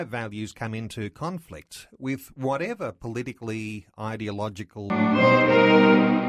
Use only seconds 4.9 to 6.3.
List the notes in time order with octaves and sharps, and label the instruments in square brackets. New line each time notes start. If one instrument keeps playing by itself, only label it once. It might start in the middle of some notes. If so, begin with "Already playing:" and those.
Already playing: [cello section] A2 F#3 A3 D4
B2 G3 C4 D#4 C5
A#4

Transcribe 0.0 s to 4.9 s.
values come into conflict with whatever politically ideological